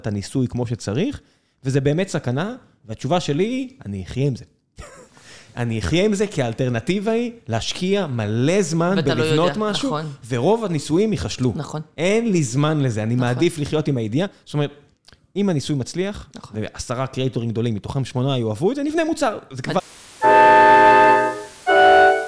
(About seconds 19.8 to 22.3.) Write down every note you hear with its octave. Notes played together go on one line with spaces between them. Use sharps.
B2 D#4 G#4 B4 C5 A5
E4 G4 A4 D5 F#5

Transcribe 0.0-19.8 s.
את הניסוי כמו שצריך, וזה באמת סכנה, והתשובה שלי היא, אני אחיה עם זה. אני אחיה עם זה כי האלטרנטיבה היא להשקיע מלא זמן לא בלבנות יודע, משהו, נכון. ורוב הניסויים ייכשלו. נכון. אין לי זמן לזה, אני מעדיף לחיות עם הידיעה. זאת אומרת, אם הניסוי מצליח, נכון. ועשרה קריאייטורים גדולים, מתוכם שמונה יאהבו את זה, נבנה מוצר. זה כבר.